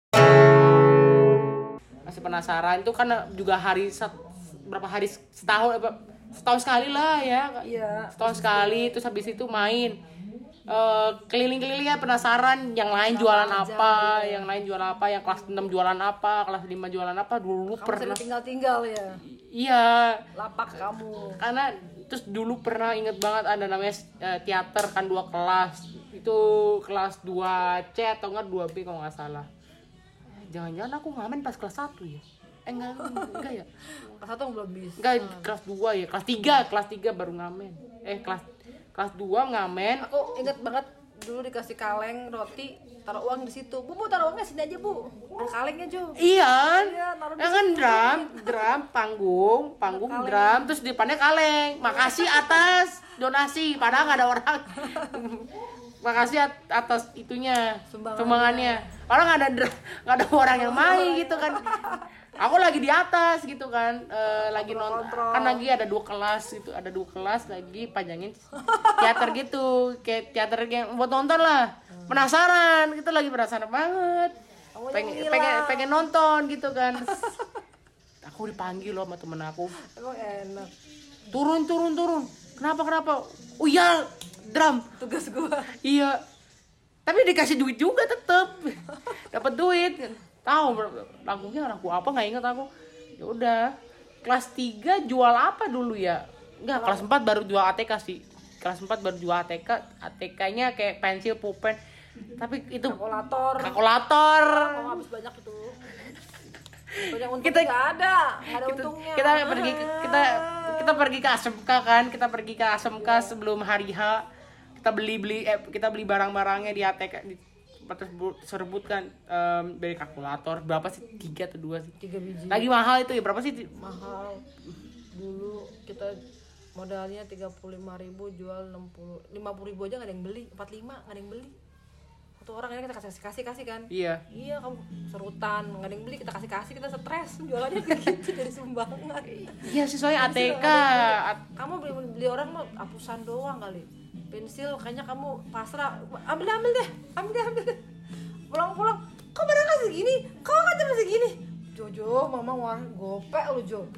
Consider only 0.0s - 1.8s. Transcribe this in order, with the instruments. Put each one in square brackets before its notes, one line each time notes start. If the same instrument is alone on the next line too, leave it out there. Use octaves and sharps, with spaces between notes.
[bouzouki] C#3 E3 A3